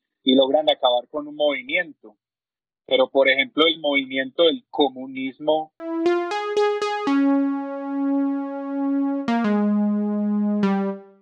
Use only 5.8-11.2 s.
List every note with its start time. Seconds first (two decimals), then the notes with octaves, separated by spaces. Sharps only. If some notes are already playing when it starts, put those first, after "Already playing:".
Already playing: E4
6.06 F4
6.31 G#4
6.57 G#4
6.82 G#4
7.07 C#4
9.28 A#3
9.44 G#3
10.63 G3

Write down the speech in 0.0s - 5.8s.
y logran acabar con un movimiento. Pero, por ejemplo, el movimiento del comunismo